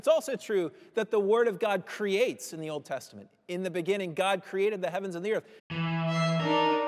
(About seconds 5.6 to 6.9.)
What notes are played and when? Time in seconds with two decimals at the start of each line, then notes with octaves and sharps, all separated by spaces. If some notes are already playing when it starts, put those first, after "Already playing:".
5.71 E3
6.08 E5 C7
6.40 D4 D#4 A#4